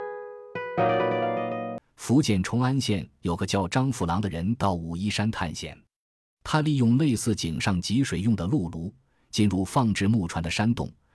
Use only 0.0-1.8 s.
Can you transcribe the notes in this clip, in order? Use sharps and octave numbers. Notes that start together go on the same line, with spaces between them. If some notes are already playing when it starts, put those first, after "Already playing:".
Already playing: G#4 B4
B4
A#2 F#3 A#3 D#4 D#5
D5
B4
D5
F5
D#5
D#5